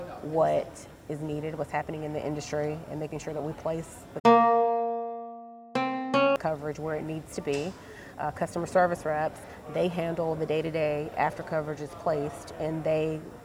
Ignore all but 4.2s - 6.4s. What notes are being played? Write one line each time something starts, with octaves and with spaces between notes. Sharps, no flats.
A#3
C4
C#4